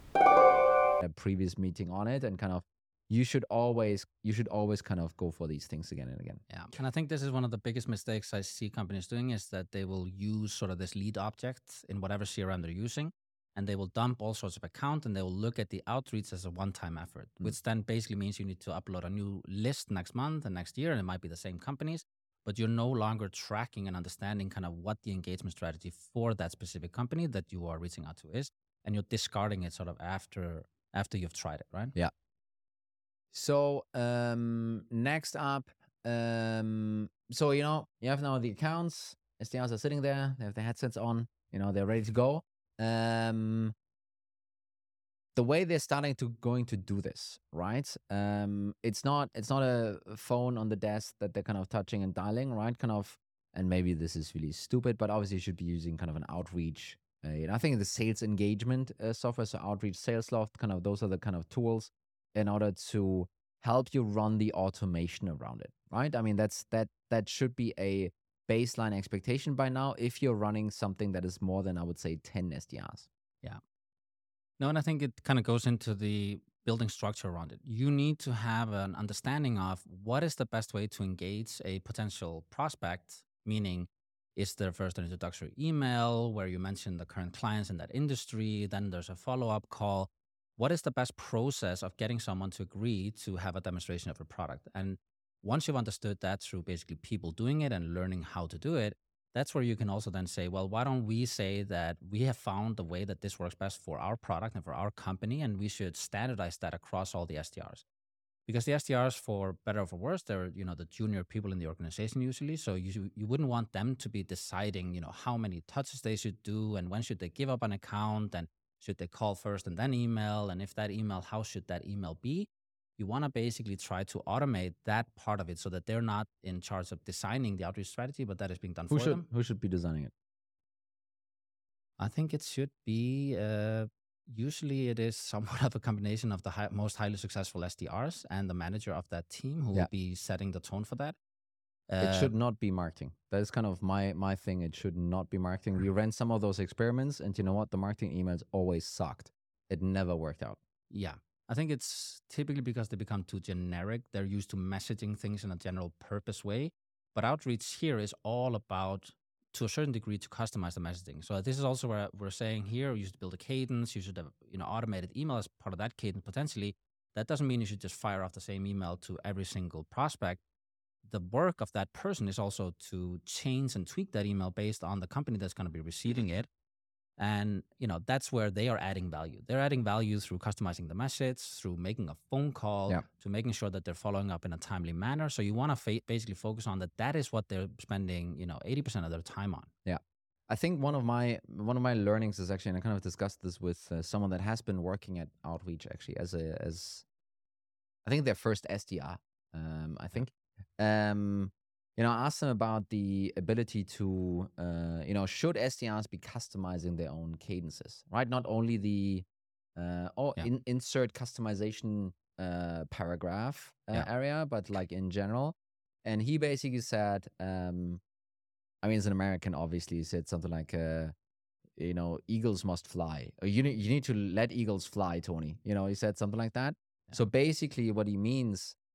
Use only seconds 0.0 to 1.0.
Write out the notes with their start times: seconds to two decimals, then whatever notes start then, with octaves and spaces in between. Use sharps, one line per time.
0.15 G5
0.21 F#5
0.26 D6
0.31 D5
0.37 C5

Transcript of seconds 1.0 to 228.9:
a previous meeting on it and kind of you should always you should always kind of go for these things again and again Yeah. And I think this is one of the biggest mistakes I see companies doing is that they will use sort of this lead object in whatever CRM they're using. And they will dump all sorts of account and they will look at the outreach as a one time effort, Mm. which then basically means you need to upload a new list next month and next year. And it might be the same companies, but you're no longer tracking and understanding kind of what the engagement strategy for that specific company that you are reaching out to is. And you're discarding it sort of after after you've tried it, right? Yeah. So um next up, um so you know, you have now the accounts, SDRs are sitting there, they have their headsets on, you know, they're ready to go. Um the way they're starting to going to do this, right? Um it's not it's not a phone on the desk that they're kind of touching and dialing, right? Kind of and maybe this is really stupid, but obviously you should be using kind of an outreach uh, you know, I think the sales engagement uh, software, so Outreach Salesloft, kind of those are the kind of tools in order to help you run the automation around it, right? I mean, that's that that should be a baseline expectation by now if you're running something that is more than I would say 10 SDRs. Yeah. No, and I think it kind of goes into the building structure around it. You need to have an understanding of what is the best way to engage a potential prospect, meaning is there first an introductory email where you mention the current clients in that industry, then there's a follow-up call. What is the best process of getting someone to agree to have a demonstration of a product? And once you've understood that through basically people doing it and learning how to do it, that's where you can also then say, well, why don't we say that we have found the way that this works best for our product and for our company, and we should standardize that across all the SDRs. Because the SDRs, for better or for worse, they're you know the junior people in the organization usually. So you you wouldn't want them to be deciding you know how many touches they should do and when should they give up an account and should they call first and then email and if that email how should that email be you want to basically try to automate that part of it so that they're not in charge of designing the outreach strategy, but that is being done who for should, them. Who should be designing it? I think it should be. Uh, usually, it is somewhat of a combination of the high, most highly successful SDRs and the manager of that team who Yeah. will be setting the tone for that. it Uh, should not be marketing. That is kind of my my thing. It should not be marketing. We ran some of those experiments, and you know what? The marketing emails always sucked. It never worked out. Yeah. I think it's typically because they become too generic. They're used to messaging things in a general purpose way. But outreach here is all about, to a certain degree, to customize the messaging. So this is also where we're saying here, you should build a cadence. You should have, you know, automated email as part of that cadence potentially. That doesn't mean you should just fire off the same email to every single prospect. The work of that person is also to change and tweak that email based on the company that's going to be receiving it and you know that's where they are adding value they're adding value through customizing the message through making a phone call Yeah. to making sure that they're following up in a timely manner so you want to fa- basically focus on that that is what they're spending you know 80% of their time on Yeah, I think one of my one of my learnings is actually, and I kind of discussed this with uh, someone that has been working at Outreach actually as a as I think their first SDR. Um, I think. Um, you know, I asked them about the ability to, uh, you know, should SDRs be customizing their own cadences, right? Not only the, uh, or Yeah. in, insert customization uh, paragraph uh, Yeah. area, but like in general. And he basically said, um, I mean, as an American, obviously, he said something like, uh, you know, eagles must fly. Or you need, you need to let eagles fly, Toni. You know, he said something like that. So basically, what he means,